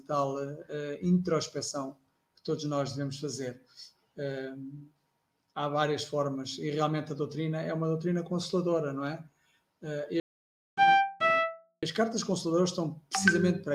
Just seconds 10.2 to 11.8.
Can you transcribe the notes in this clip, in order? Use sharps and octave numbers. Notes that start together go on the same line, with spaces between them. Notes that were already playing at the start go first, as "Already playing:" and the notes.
G5
E5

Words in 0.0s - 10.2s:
a tal introspeção que todos nós devemos fazer. há várias formas, e realmente a doutrina é uma doutrina consoladora, não é? E